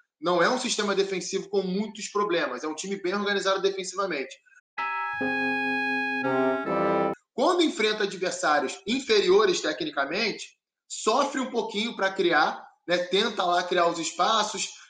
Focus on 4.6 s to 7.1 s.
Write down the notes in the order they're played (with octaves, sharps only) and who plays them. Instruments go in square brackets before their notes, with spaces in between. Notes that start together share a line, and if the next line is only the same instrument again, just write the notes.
[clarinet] G#5 [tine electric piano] A#5 E6 B6
[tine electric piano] C4 G#4
[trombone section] C3 [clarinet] C#4
[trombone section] F2 E3 G3 [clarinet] A4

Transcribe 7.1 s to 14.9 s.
Quando enfrenta adversários inferiores tecnicamente, sofre um pouquinho para criar, né? tenta lá criar os espaços,